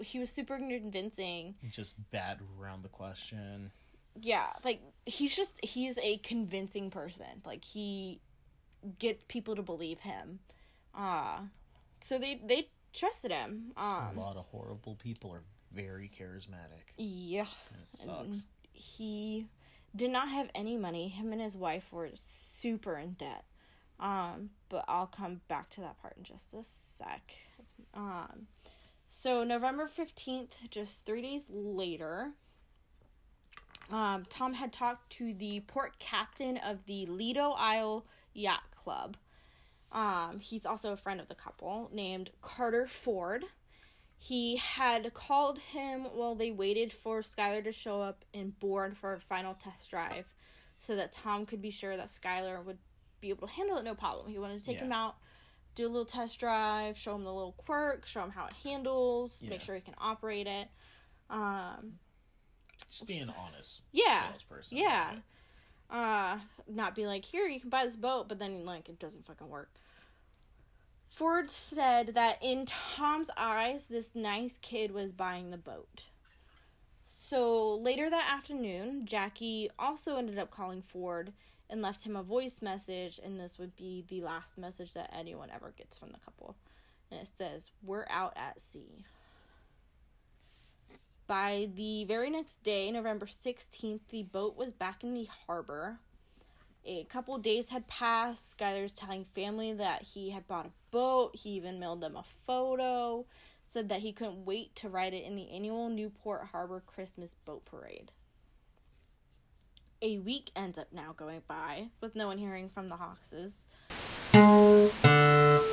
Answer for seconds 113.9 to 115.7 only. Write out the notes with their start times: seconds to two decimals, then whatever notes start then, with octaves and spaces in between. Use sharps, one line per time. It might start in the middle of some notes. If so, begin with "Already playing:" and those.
114.34 G#3
115.04 D3